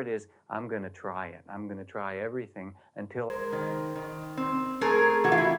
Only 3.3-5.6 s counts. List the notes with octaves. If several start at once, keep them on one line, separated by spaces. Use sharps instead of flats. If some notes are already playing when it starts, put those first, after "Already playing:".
Already playing: G#3 A#4 C5
D#3
D#3
C4
A3 G#4 A#4
E3 F#4
F4
E4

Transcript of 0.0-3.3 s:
it is, I'm going to try it. I'm going to try everything until